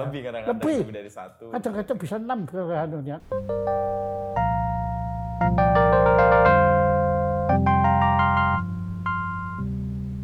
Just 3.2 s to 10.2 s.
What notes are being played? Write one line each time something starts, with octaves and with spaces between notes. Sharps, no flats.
G2 G3 C5
A#4 D5
D5 G5
C2 A#2 F3 F5 A#5
C2 A#2 F3 F5 A#5
D5 G5
A#4 D5
C5
A#4
C5 F5
A#4 D5
F2 D3 G3 C5 F5
F2 C3 G3 D5 G5
G5 C6
F5 A#5
A#5 D6
C6 F6
C6 F6
G2 F3
C6 F6
D2 C3 G3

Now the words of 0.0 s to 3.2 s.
lebih kadang-kadang Lebih. lebih dari satu. Kadang-kadang bisa enam anunya.